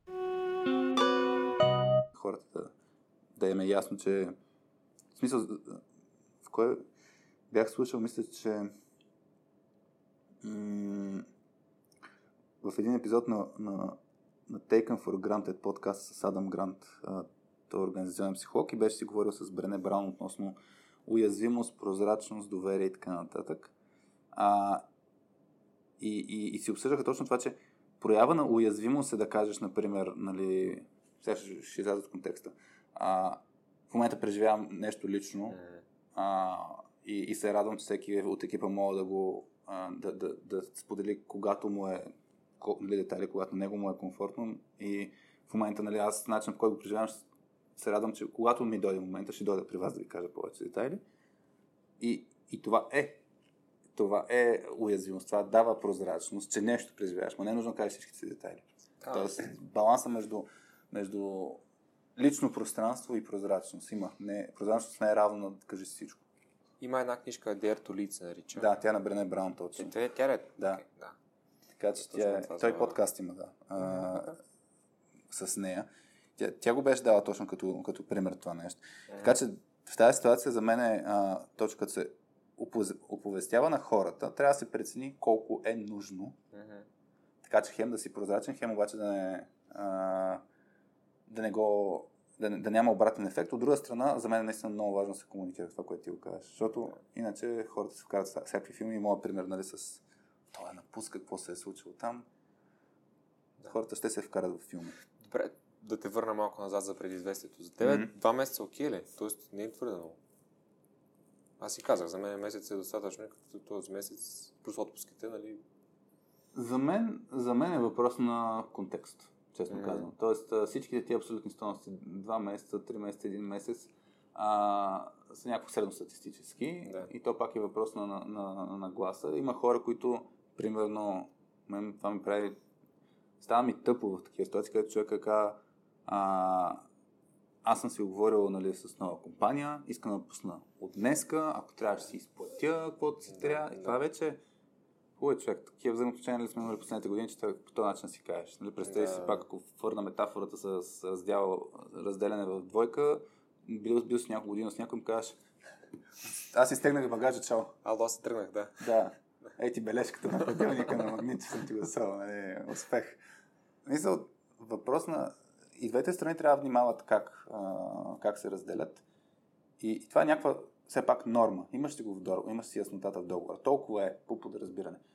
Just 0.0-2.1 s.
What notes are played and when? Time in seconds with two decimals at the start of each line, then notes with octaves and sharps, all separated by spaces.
0.11 F#4
0.66 C4
0.97 F#4 B4 C#5 D6
1.60 C2 C#3 D#5 F#5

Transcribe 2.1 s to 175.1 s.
хората да, да им е ясно, че в смисъл, в кое бях слушал, мисля, че м- в един епизод на, на, на Taken for Granted подкаст с Адам Грант, той е организационен психолог и беше си говорил с Брене Браун относно уязвимост, прозрачност, доверие и така нататък. А, и, и, и си обсъждаха точно това, че проява на уязвимост е да кажеш, например, нали, сега ще, ще изляза от контекста. А, в момента преживявам нещо лично а, и, и се радвам, че всеки от екипа мога да го а, да, да, да сподели, когато му е нали, детайли, когато него му е комфортно и в момента, нали, аз начин, в който го преживявам, се радвам, че когато ми дойде момента, ще дойда при вас да ви кажа повече детайли. И, и това е това е уязвимост, това дава прозрачност, че нещо преживяваш, но не е нужно да кажеш всичките си детайли. А, Тоест, баланса между, между лично пространство и прозрачност има. Не, прозрачност не е равно на да кажеш всичко. Има една книжка Dare to Lead се нарича. Да, тя на Брене Браун точно. Тя, тя е. Да. Okay, да. Така че тя, той подкаст има, да. А, с нея. Тя, тя го беше дала точно като, като пример това нещо. Mm-hmm. Така че в тази ситуация за мен е а, точно като се оповестява на хората, трябва да се прецени колко е нужно. Mm-hmm. Така че хем да си прозрачен, хем обаче да не, а, да не го да, да няма обратен ефект. От друга страна, за мен е наистина много важно да се комуникира това, което ти го кажеш. Защото иначе хората се вкарат всякакви филми и моят пример нали, с това напуска, какво се е случило там. Да. Хората ще се вкарат в филми. Добре, да те върна малко назад за предизвестието. За тебе mm-hmm. два месеца окей ли? Тоест не е твърде много. Аз си казах, за мен месец е достатъчно, като този месец плюс отпуските, нали? За мен, за мен е въпрос на контекст, честно mm-hmm. казвам. Тоест всичките ти абсолютни стоености, два месеца, три месеца, един месец, а, са някакво средностатистически да. и то пак е въпрос на, на, на, на гласа. Има хора, които, примерно, мен това ми прави става ми тъпо в такива ситуации, където човека казва а, аз съм си оговорил нали, с нова компания, искам да пусна от днеска, ако трябва ще си изплатя каквото си трябва. И това вече хубаво е човек. Такива взаимоотношения ли сме имали последните години, че по този начин си кажеш. Нали, представи да. си пак, ако върна метафората с раздял, разделяне в двойка, бил, бил с няколко години с някой, кажеш, аз изтегнах багажа, чао. Ало, аз тръгнах, да. Да. Ей ти бележката на пътилника на магнит, че съм ти го нали, успех. Мисъл, въпрос на и двете страни трябва да внимават как, а, как се разделят. И, и това е някаква все пак норма. Имаш си го в договор, имаш си яснотата в договора. Толкова е по подразбиране.